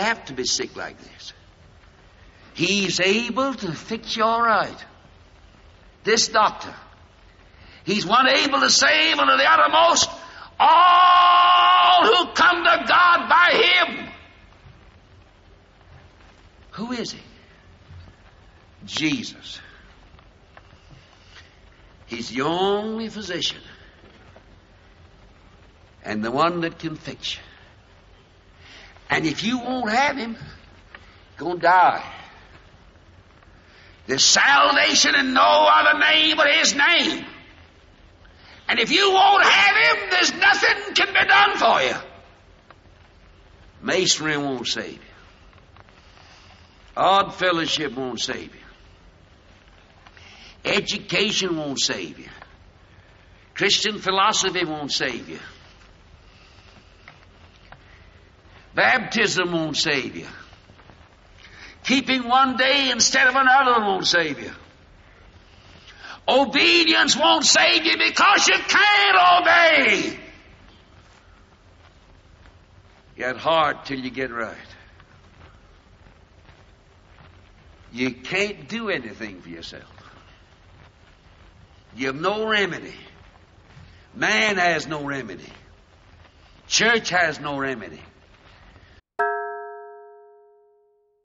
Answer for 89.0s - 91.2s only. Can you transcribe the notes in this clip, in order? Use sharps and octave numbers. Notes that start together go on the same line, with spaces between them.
G#4 F5 A#5 E6 G6 G#6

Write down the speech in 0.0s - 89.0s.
have to be sick like this. He's able to fix you all right. This doctor. He's one able to save unto the uttermost all who come to God by Him. Who is He? Jesus. He's the only physician and the one that can fix you. And if you won't have Him, you're going to die. There's salvation in no other name but His name. If you won't have him, there's nothing can be done for you. Masonry won't save you. Odd fellowship won't save you. Education won't save you. Christian philosophy won't save you. Baptism won't save you. Keeping one day instead of another won't save you. Obedience won't save you because you can't obey. Get hard till you get right. You can't do anything for yourself. You have no remedy. Man has no remedy. Church has no remedy.